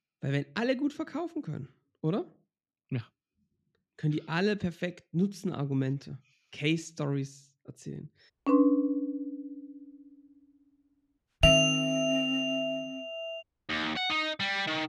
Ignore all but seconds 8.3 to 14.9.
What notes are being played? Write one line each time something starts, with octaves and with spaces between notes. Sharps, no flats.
C#4 D4 B4 C6
D#3 C4 E5 F7
D#2
F#5
D#4
G3
D#3